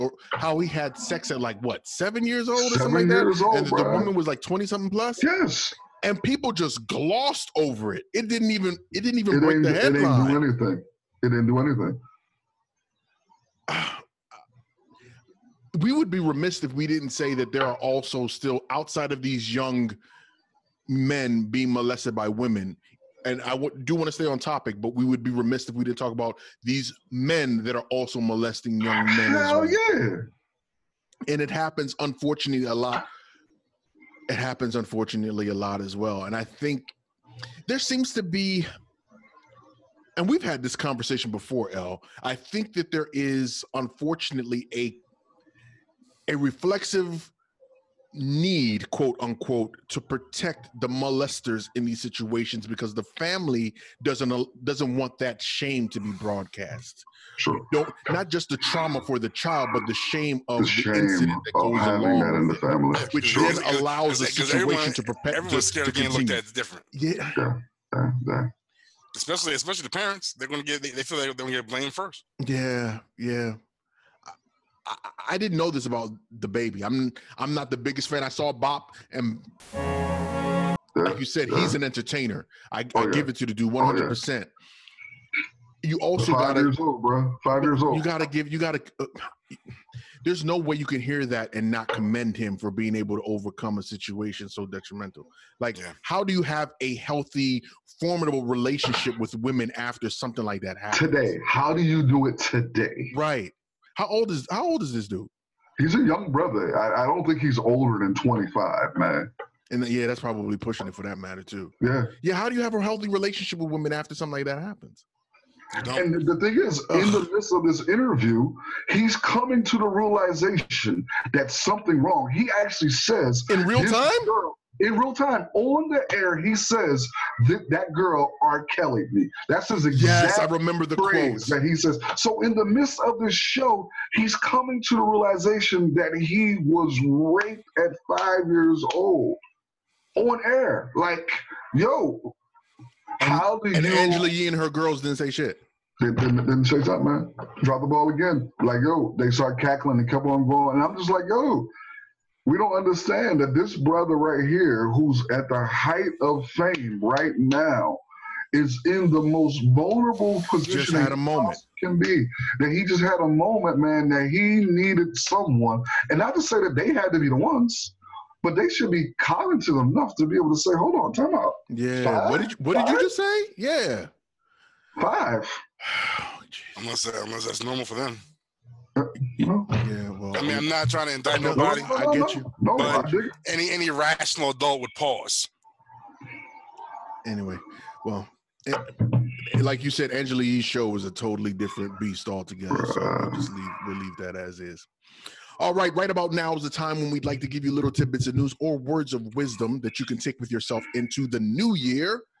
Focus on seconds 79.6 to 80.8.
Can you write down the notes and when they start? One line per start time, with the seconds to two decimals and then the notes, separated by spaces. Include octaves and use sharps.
79.73 E2 C#3 F3 C#5
80.30 C#3 F3 A#3 C#4 C#5